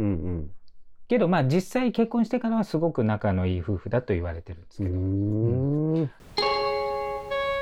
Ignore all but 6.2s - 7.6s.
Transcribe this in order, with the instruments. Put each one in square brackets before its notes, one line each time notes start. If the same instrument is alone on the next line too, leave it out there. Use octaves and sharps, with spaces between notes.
[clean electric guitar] G#4 C#5
[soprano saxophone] C#5